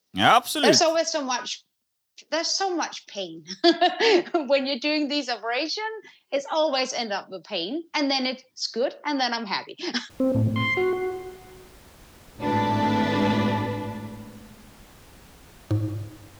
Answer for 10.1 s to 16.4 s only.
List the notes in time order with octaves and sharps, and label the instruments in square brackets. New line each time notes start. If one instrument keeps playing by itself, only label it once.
[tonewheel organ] C4
A2
C6
F#4
[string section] G#1 A2 D4 B4
[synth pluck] G#2